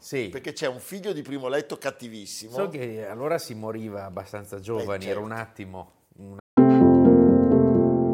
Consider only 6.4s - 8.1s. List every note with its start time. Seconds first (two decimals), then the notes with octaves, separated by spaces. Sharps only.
6.57 C3 A3 C4
6.81 F2
7.05 F3 A#3
7.28 F2
7.51 C3 A3
7.75 F2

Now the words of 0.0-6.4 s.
Sì. Perché c'è un figlio di primo letto cattivissimo. So che allora si moriva abbastanza giovani, Eh, era certo. un attimo, un